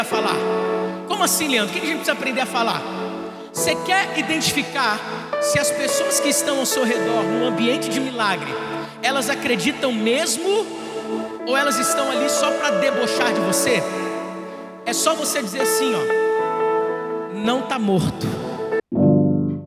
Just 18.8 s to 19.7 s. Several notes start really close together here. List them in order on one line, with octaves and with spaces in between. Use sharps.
B2 G2 D3 F3